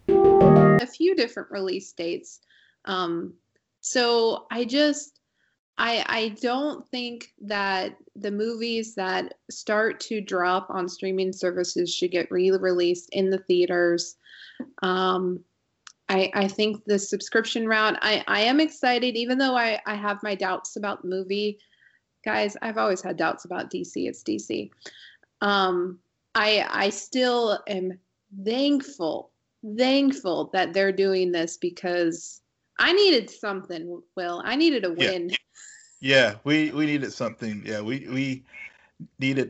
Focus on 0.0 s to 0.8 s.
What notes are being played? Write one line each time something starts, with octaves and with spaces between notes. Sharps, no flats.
F4 G4
G4 A4
D#3 G3 A#3 C#5 D#5
D#5 F5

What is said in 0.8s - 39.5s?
a few different release dates. Um, so I just I I don't think that the movies that start to drop on streaming services should get re-released in the theaters. Um, I, I think the subscription route, I, I am excited, even though I, I have my doubts about the movie. Guys, I've always had doubts about DC. It's DC. Um, I I still am thankful, thankful that they're doing this because I needed something, Will. I needed a win. Yeah, yeah we, we needed something. Yeah, we, we needed